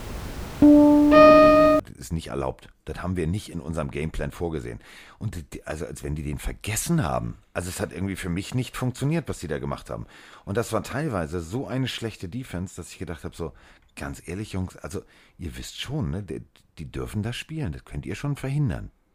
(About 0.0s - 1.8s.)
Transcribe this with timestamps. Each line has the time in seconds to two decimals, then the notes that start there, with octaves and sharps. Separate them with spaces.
0.62 D4
1.13 D#5